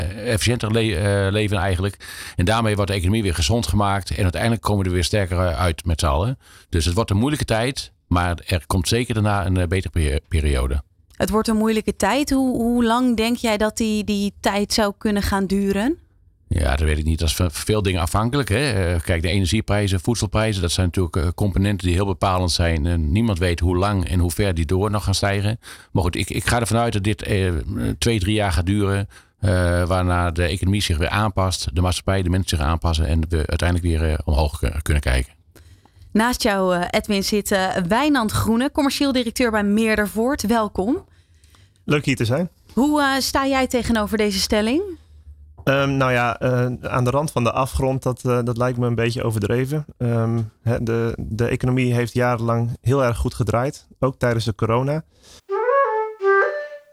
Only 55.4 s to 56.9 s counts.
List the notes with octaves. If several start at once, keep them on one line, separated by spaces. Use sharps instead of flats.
G4
A4
B4
C#5
A4
G4
D5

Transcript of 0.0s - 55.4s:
efficiënter le leven eigenlijk. En daarmee wordt de economie weer gezond gemaakt. En uiteindelijk komen we er weer sterker uit met z'n allen. Dus het wordt een moeilijke tijd. Maar er komt zeker daarna een betere periode. Het wordt een moeilijke tijd. Hoe, hoe lang denk jij dat die, die tijd zou kunnen gaan duren? Ja, dat weet ik niet. Dat is van veel dingen afhankelijk. Hè? Kijk, de energieprijzen, voedselprijzen, dat zijn natuurlijk componenten die heel bepalend zijn. En niemand weet hoe lang en hoe ver die door nog gaan stijgen. Maar goed, ik, ik ga ervan uit dat dit eh, twee, drie jaar gaat duren. Uh, waarna de economie zich weer aanpast, de maatschappij, de mensen zich aanpassen en we uiteindelijk weer omhoog kunnen kijken. Naast jou, Edwin, zit uh, Wijnand Groene, commercieel directeur bij Meerdervoort. Welkom. Leuk hier te zijn. Hoe uh, sta jij tegenover deze stelling? Um, nou ja, uh, aan de rand van de afgrond, dat, uh, dat lijkt me een beetje overdreven. Um, de, de economie heeft jarenlang heel erg goed gedraaid, ook tijdens de corona.